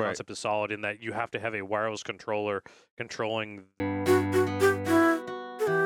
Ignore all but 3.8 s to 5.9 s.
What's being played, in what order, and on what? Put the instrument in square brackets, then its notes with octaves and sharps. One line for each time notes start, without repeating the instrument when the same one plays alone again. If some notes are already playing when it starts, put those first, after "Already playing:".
Already playing: [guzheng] G2 B3
[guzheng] G2 [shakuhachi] F#4
[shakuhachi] F#4
[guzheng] B3
[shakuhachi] G4
[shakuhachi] E4 [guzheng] F#4
[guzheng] F#4
[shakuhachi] A4
[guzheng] E3 [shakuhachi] G4